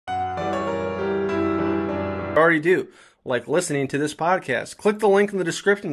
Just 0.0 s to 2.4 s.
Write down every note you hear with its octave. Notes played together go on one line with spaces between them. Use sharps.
F#2 F#5
E3 G3 D5
C#5
F#2 A#4
E3 G3 G4
F#2 E4
E3 G3 D4
F#2 D4
E3 G3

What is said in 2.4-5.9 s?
already do, like listening to this podcast. Click the link in the description